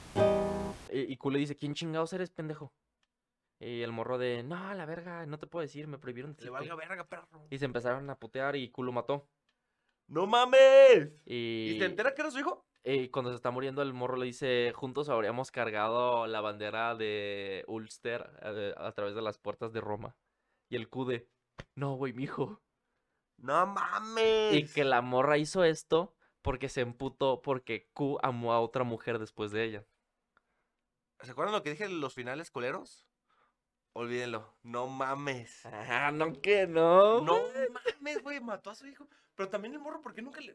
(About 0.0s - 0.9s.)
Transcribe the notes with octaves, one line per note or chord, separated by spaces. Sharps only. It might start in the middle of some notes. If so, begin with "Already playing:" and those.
E2 G3 G4 D5 D#5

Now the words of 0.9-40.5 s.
y, y Q le dice, ¿quién chingados eres, pendejo? Y el morro de, no, la verga, no te puedo decir, me prohibieron Le decirte". valga verga, perro. Y se empezaron a putear y Q lo mató. No mames. Y, ¿Y se entera que era su hijo? Y cuando se está muriendo el morro le dice, juntos habríamos cargado la bandera de Ulster eh, a, través de las puertas de Roma. Y el Q de, no, güey, mijo. No mames. Y que la morra hizo esto porque se emputó porque Q amó a otra mujer después de ella. ¿Se acuerdan lo que dije en los finales coleros? Olvídenlo. No mames. Ah, no que no. No mames, güey, mató a su hijo. Pero también el morro, ¿por qué nunca le.?